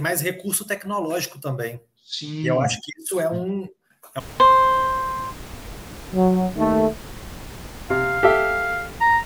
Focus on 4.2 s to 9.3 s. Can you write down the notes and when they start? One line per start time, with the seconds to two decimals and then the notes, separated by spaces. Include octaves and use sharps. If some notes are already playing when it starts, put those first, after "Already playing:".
4.40 C5
6.14 F#3
6.56 D#2 D#3 A3
7.90 C3 F5
8.23 G4 A4 E5
9.01 A#5